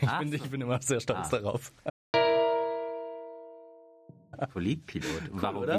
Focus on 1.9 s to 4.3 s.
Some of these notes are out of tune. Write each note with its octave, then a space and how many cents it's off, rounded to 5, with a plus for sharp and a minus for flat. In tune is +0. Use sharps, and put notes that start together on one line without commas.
E4 +0 A#4 +5 D5 +0